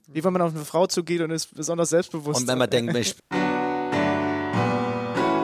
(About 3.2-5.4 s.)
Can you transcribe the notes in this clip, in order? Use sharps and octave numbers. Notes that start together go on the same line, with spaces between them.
D3 F#3 B3 D4 F#4
G2 D3 F#3 A3 D4
A#2 G3 B3
E3 A3 C#4 F#4 B4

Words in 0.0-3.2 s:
Wie wenn man auf eine Frau zugeht und ist besonders selbstbewusst. Und wenn man denkt, man